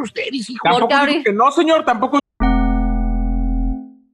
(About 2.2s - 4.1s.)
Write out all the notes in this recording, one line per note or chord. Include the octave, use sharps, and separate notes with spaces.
E1 A3 C4 F#5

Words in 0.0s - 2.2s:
ustedes, hijo? Tampoco Porque dijo ahorita- que no, señor, tampoco